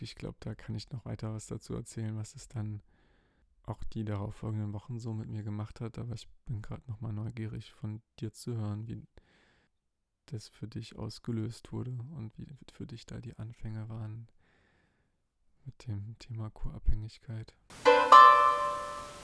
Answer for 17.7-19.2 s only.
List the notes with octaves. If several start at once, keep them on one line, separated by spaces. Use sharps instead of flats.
C4 D4 B4 C5
D5 C6 D6 E6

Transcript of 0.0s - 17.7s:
Ich glaube, da kann ich noch weiter was dazu erzählen, was es dann auch die darauf folgenden Wochen so mit mir gemacht hat, aber ich bin gerade nochmal neugierig von dir zu hören, wie das für dich ausgelöst wurde und wie für dich da die Anfänge waren mit dem Thema Co-Abhängigkeit.